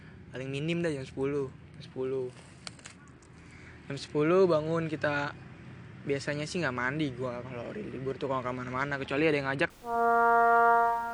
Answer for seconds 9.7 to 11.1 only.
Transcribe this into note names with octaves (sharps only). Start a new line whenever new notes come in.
A#3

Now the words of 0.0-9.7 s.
paling minim dah jam 10 jam 10 jam 10 bangun kita biasanya sih nggak mandi gua kalau libur tuh kalau ke mana-mana kecuali ada yang ngajak